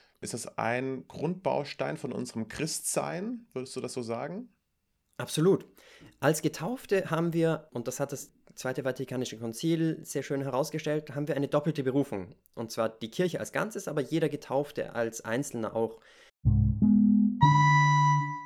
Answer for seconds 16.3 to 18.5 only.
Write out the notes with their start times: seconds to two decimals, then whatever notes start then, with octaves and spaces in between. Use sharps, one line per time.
16.45 C2 G#2
16.82 G#3 B3
17.42 D3 D4 B5